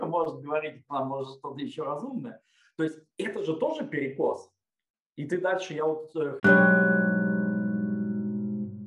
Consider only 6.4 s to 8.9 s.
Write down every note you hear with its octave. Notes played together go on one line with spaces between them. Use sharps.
G#2 B2 F#3 G3 D4 G4 C#5 F#6